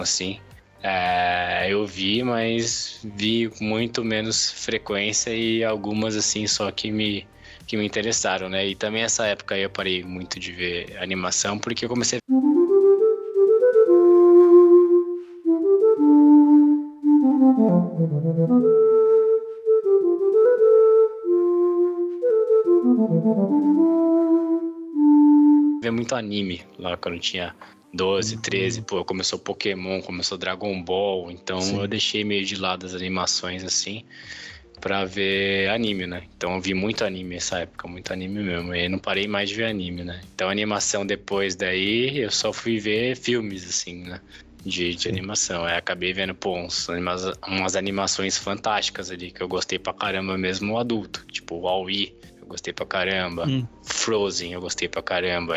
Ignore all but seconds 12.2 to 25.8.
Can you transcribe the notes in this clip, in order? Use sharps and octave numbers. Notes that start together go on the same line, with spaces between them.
C4
D4
F4
G4
G4
A4
G4
A4
B4
A4
F4
E4
G4
A4
D4
D4
C4
D4
C4
A3
F3
E3
D3
E3
E3
B3
A4
A4
G4
F4
G4
A4
B4
A4
F4
B4
A4
A4
F4
B3
A3
E3
A3
G3
D4
D4
E4
D4